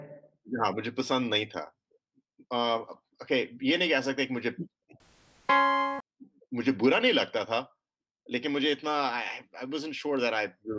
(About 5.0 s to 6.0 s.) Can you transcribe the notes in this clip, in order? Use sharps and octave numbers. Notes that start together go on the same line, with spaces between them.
C#4 C6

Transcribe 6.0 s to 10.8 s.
مجھے برا نہیں لگتا تھا لیکن مجھے اتنا